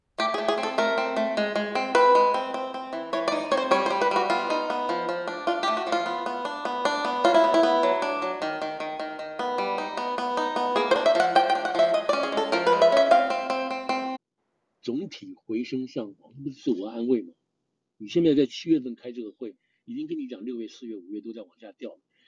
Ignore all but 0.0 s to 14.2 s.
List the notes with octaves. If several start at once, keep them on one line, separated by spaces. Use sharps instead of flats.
A3 G4
G#4
A3
G#4
C4
A4
A3 A#4
C4
A3
G#3
G#3
C4
C4 B4
G#3
C4
C4
C4
E3
E3 C#5
D5
D#4
C4 C#5
C5
G3 C#5
C5
G3
B4
G3 F#4
B3 F4
D#4
B3
F3
F3
D4
D4 F4
G4
A3
F#4
F3
F4
B3
B3
D4
B3
D4
B3
F#3 F4
E4
B3
E4
B3
F#3
D4
F#3
D#3
D#3
D#3
D#3
D#3
B3
G3
D#4
B3
B3
D#4
B3
A#3 G#4
C5
D4
E5
F3 F#5
F3 G5
G5
D4
F#5
F3 E5
G#3 D#5
D5
C#4
G#4
G#3 A4
F3 A#4
B4
G#3
E5
C#4 E5
C4 F5
C4
C4
C4
C4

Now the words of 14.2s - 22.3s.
总体回升向好，这不是自我安慰吗？你现在在七月份开这个会，已经跟你讲六月、四月、五月都在往下掉，